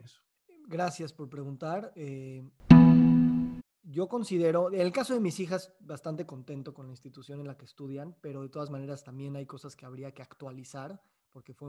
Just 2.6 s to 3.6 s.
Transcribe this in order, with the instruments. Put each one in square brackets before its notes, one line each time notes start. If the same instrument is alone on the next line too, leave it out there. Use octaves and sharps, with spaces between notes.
[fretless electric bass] E3 B3